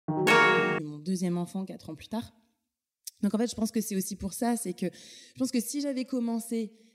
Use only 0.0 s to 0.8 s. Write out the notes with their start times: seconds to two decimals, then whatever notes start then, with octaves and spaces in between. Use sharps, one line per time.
0.08 D#3
0.17 F#3
0.26 G#3 A#3 F#4 C#5
0.42 F#3
0.57 D#3